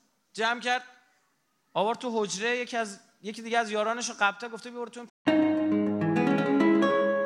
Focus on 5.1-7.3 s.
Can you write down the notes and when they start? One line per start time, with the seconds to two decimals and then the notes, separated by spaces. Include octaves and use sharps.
5.27 G#2 D#4
5.42 G#2
5.57 G#2
5.72 G#3
5.86 G#2
6.01 E3
6.16 G#3 B3
6.27 C#4
6.30 G#3
6.38 C#4
6.46 G#3
6.60 G#3 E4
6.75 G#3
6.82 C#5
6.90 G#3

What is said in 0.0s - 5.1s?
جمع کرد. آورد تو حجره یکی از یکی دیگه از یارانش رو قبطه گفته بیار تو این